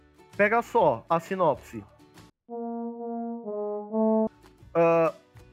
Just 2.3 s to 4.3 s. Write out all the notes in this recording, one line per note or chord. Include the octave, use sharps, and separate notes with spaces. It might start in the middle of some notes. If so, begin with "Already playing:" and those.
A#3
A#3
G#3
A3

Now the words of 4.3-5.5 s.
Uh,